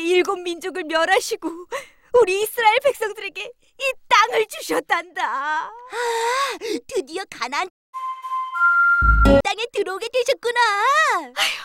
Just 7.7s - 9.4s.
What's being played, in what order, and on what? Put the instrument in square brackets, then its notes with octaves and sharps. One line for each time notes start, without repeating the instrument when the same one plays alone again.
[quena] C6
C6
F6
[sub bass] G#1
[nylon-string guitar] C#4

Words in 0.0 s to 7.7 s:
일곱 민족을 멸하시고 우리 이스라엘 백성들에게 이 땅을 주셨단다 드디어 가나안